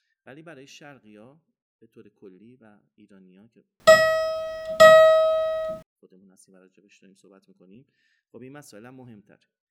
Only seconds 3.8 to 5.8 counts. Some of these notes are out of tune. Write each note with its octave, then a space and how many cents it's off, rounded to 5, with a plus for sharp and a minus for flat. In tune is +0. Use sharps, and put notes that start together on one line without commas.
D#5 +45
D#5 +40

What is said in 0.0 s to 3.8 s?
ولی برای شرقیا به طور کلی و ایرانیا که